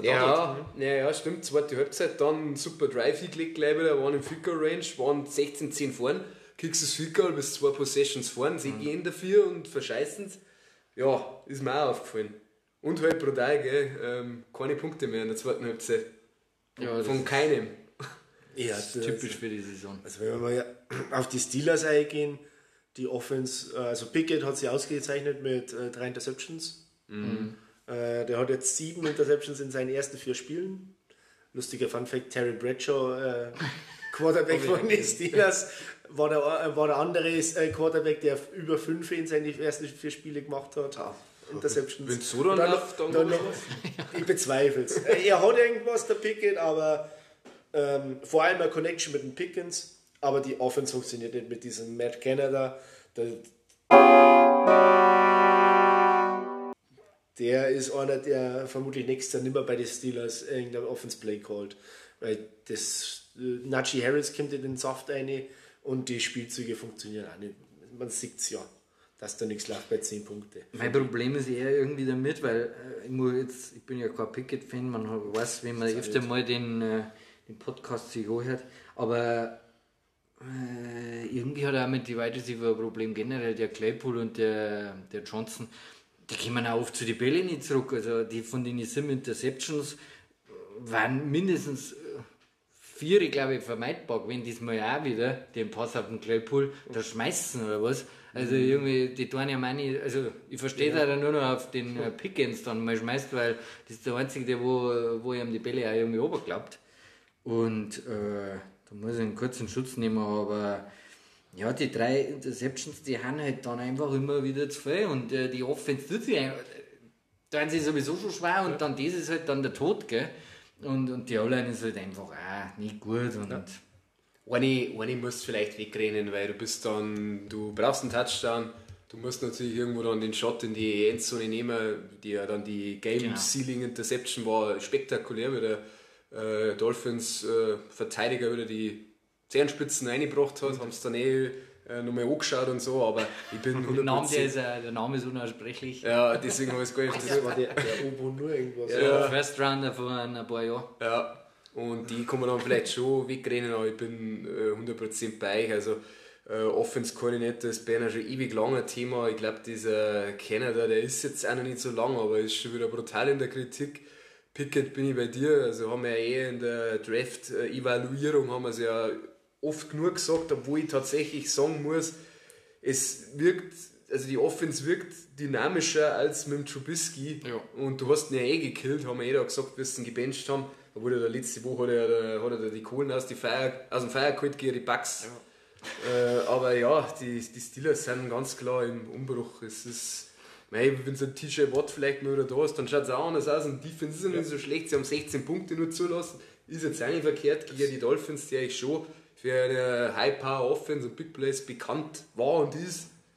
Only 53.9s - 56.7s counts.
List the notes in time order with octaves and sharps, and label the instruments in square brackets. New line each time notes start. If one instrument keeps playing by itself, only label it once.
[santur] B3 C#4 G4 [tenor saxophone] F4 [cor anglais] G#4
[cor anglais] G3 [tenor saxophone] F#4 [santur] D5 D#5